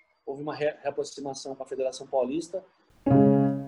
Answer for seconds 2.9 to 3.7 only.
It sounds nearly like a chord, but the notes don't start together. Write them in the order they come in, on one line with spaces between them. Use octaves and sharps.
C#4 C#3 G#3